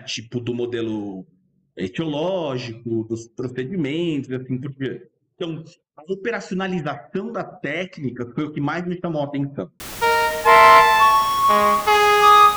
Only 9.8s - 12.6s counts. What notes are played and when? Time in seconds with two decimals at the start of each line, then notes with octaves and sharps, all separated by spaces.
10.02 A#4 D#5
10.45 A#4 E5 A5 C6
10.99 C#6
11.49 G#3
11.88 G#4
12.21 D6 D#6